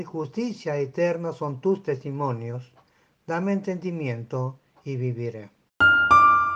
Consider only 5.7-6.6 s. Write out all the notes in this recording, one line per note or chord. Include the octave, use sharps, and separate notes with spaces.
F6
D6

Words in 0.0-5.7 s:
justicia eterna son tus testimonios, dame entendimiento y viviré.